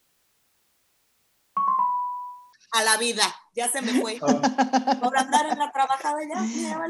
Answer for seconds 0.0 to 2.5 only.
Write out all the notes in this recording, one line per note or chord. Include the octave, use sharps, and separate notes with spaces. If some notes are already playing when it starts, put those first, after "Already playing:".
C#6
C6
B5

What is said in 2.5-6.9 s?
a la vida. Ya se me fue. Por andar en la trabajada ya.